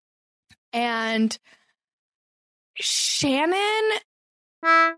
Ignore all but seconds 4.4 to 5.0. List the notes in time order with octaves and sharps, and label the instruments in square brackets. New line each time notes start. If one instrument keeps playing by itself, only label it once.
[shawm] E4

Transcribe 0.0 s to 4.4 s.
and Shannon